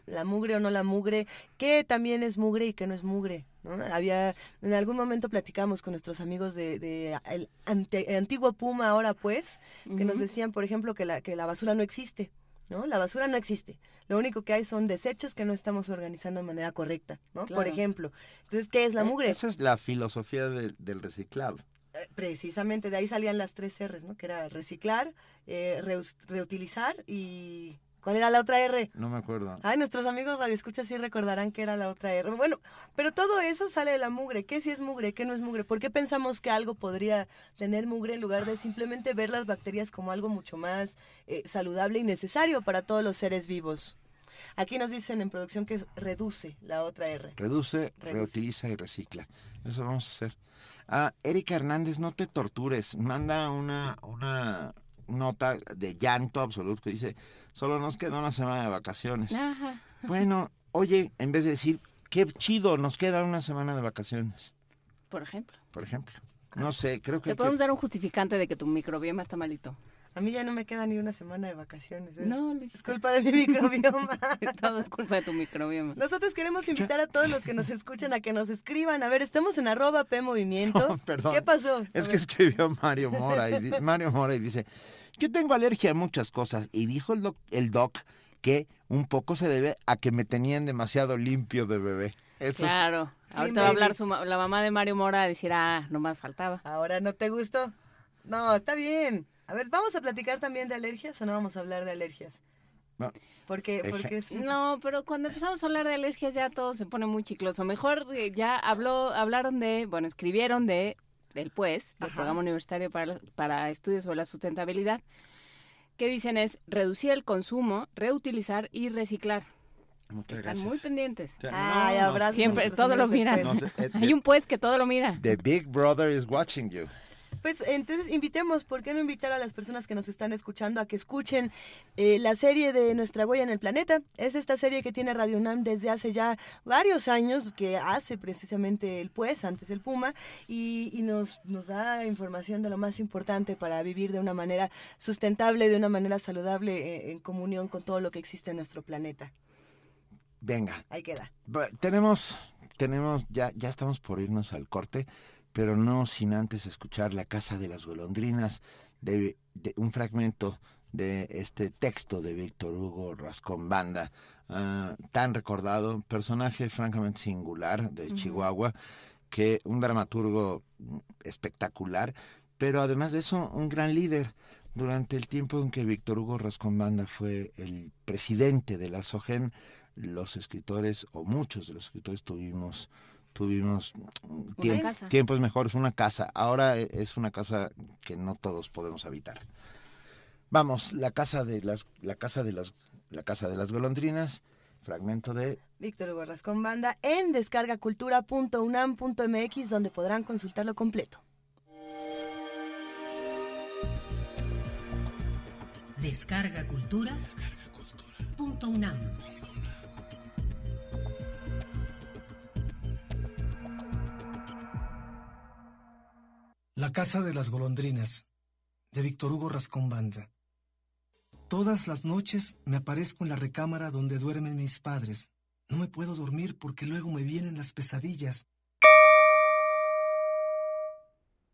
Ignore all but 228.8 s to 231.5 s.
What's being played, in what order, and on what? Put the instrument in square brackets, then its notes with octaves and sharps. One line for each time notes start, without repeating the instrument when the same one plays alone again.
[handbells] D#5 D6 C#7 D7